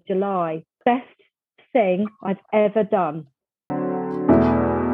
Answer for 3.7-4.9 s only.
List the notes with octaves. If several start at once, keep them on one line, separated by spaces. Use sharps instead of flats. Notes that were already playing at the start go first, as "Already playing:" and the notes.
Already playing: D3 F#3 C4
E2 B2 A3 E4